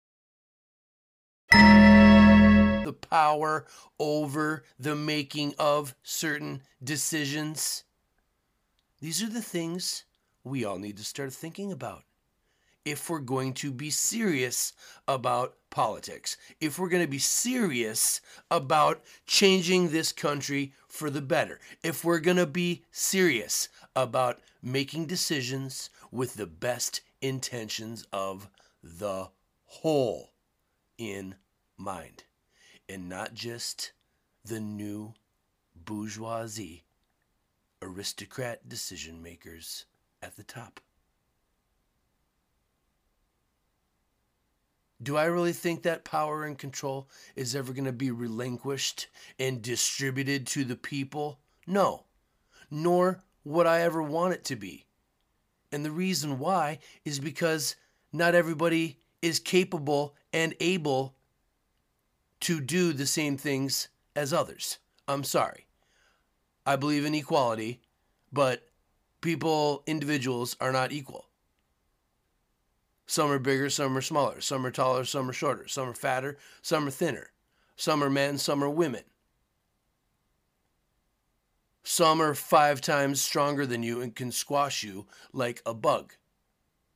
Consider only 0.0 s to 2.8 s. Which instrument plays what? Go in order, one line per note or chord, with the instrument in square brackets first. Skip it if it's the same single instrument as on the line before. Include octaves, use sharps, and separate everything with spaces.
[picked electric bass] E1 G#3 [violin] C#5 E5 [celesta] A#5 E6 A6 [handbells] B6